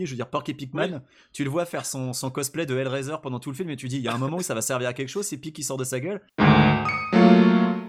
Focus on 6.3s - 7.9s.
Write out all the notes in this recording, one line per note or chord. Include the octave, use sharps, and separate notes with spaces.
D2 G#2 D#3
D#6 C#7
F#3 A3 A#3 F4